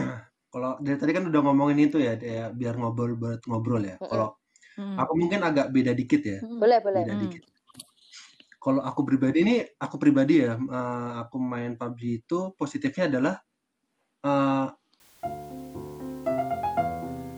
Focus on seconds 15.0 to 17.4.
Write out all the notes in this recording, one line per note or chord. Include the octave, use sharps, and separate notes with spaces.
D2 F5
C4
D2
C4
C3 E5
F5
F1 F5
G#5
E2 F5
C3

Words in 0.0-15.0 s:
kalau dari tadi kan udah ngomongin itu ya, biar ngobrol buat ngobrol ya. Kalau Mm. aku mungkin agak beda dikit ya. Boleh, boleh. beda Hmm. dikit. Kalau aku pribadi ini, aku pribadi ya, eh, aku main PUBG itu positifnya adalah eh,